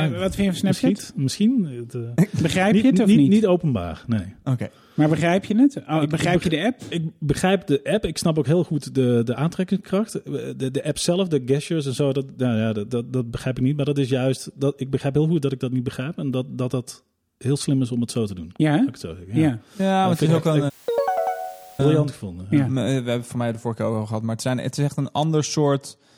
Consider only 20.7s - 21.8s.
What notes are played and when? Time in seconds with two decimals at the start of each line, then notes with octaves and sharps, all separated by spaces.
20.88 A#4
20.98 C#5
21.08 F#5
21.17 E5
21.27 F#5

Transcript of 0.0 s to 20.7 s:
eh, wat vind je van Snapchat? Misschien, misschien. Het, eh, Begrijp je het of niet, niet? niet openbaar, nee. Oké. Maar begrijp je het? Oh, begrijp je de app? Ik begrijp de app. Ik snap ook heel goed de, de aantrekkingskracht. De, de app zelf, de gestures en zo, dat, nou ja, dat, dat, dat begrijp ik niet. Maar dat is juist, dat, ik begrijp heel goed dat ik dat niet begrijp. En dat dat, dat heel slim is om het zo te doen. Ja, ik zo zeggen. Ja. Ja, maar Dat het is ik ook een...